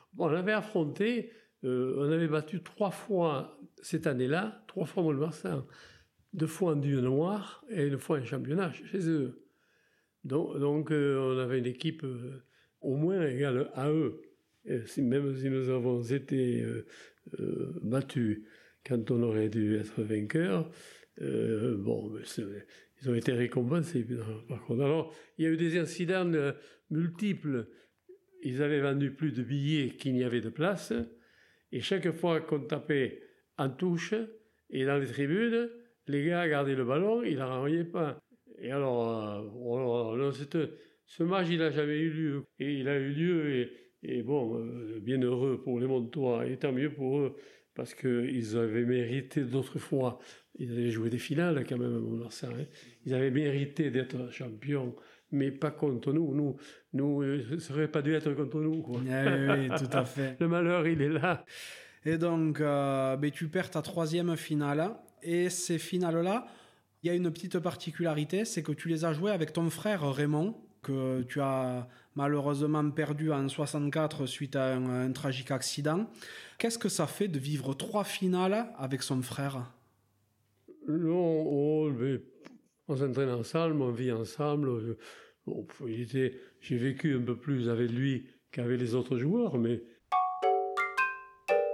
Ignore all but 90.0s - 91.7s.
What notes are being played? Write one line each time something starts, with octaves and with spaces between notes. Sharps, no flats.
F#5 G#5 C#6 D6
G4 A4 C#5 F#5
D6 F6 A#6 C7
C6 G6 D#7 E7
G#4 A#4 B4 D5 G5 E7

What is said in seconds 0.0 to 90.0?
On avait affronté euh, on avait battu trois fois cette année-là, trois fois Mont-de-Marsan, deux fois en Dieu Noir et une fois en championnat chez eux. Donc, euh, on avait une équipe au moins égale à eux. Même si nous avons été battus quand on aurait dû être vainqueurs, bon, ils ont été récompensés. Par contre, alors, il y a eu des incidents multiples. Ils avaient vendu plus de billets qu'il n'y avait de place. Et chaque fois qu'on tapait en touche et dans les tribunes, les gars gardaient le ballon, ils ne renvoyaient pas. Et alors, euh, cette, ce match, il n'a jamais eu lieu. Et il a eu lieu, et, et bon, euh, bien heureux pour les Montois, et tant mieux pour eux, parce qu'ils avaient mérité d'autres fois. Ils avaient joué des finales quand même à Mont-Marsan. Hein. Ils avaient mérité d'être champions mais pas contre nous. Nous, nous, euh, ça serait pas dû être contre nous. Quoi. Oui, oui, tout à fait. Le malheur, il est là. Et donc, euh, ben, tu perds ta troisième finale. Et ces finales-là, il y a une petite particularité, c'est que tu les as jouées avec ton frère Raymond, que tu as malheureusement perdu en 64 suite à un, un tragique accident. Qu'est-ce que ça fait de vivre trois finales avec son frère? Non, oh, mais on s'entraîne ensemble, on vit ensemble. Bon, j'ai vécu un peu plus avec lui qu'avec les autres joueurs, mais